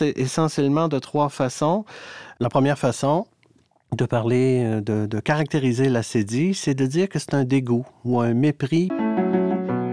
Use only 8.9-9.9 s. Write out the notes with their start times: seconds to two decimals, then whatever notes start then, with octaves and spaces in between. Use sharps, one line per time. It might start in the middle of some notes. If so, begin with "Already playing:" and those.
Already playing: C#4 E4
8.99 A3
9.17 F#3
9.33 F#3
9.51 F#3
9.69 B2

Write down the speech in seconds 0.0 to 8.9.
essentiellement de trois façons. La première façon de parler, euh, de, de caractériser l'acédie, c'est de dire que c'est un dégoût ou un mépris